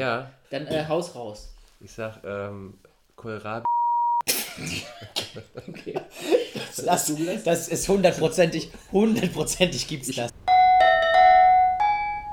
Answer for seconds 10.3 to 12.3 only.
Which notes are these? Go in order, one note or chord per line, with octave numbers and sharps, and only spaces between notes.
F#5
E5
E5
F#5
G#5